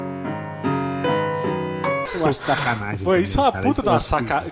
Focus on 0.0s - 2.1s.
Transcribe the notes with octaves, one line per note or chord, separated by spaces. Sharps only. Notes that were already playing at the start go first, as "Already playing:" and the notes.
Already playing: F#2 C#3 C#5
G#2 D#3
F#2 C#3
G#2 D#3 B4
F#2 D#3
C#3 C#5 C#6